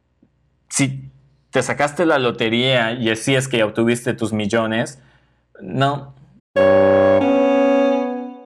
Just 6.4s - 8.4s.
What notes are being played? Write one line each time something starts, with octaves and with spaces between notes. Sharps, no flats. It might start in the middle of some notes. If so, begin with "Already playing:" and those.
G2 C#5
B3 C#4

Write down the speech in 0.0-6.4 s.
si te sacaste la lotería y así es que obtuviste tus millones, no,